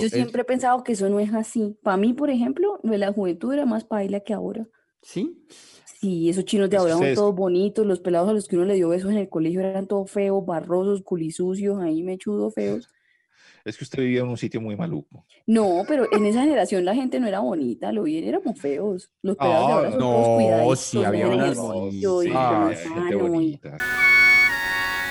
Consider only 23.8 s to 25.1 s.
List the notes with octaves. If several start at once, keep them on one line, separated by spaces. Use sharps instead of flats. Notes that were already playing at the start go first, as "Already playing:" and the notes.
Already playing: B3 F#4
C#6
C#4 F#4 A#5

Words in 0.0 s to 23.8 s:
Yo es- siempre he pensado que eso no es así. Para mí, por ejemplo, la juventud era más paila que ahora. Sí. Sí, esos chinos de Es ahora son todos bonitos, los pelados a los que uno le dio besos en el colegio eran todos feos, barrosos, culisucios, ahí mechudos, feos. Es que usted vivía en un sitio muy maluco. No, pero en esa generación la gente no era bonita, lo bien éramos feos. Los pelados de ahora son no, todos cuidaditos, sí, había unas bonitas. Ah, gente bonita.